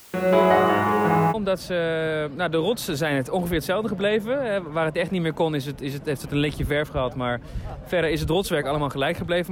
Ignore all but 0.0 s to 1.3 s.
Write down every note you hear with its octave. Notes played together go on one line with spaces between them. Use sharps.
F#3
F#3 E4 G#4
G#2 D#5 F#5
G#2
G#3
E3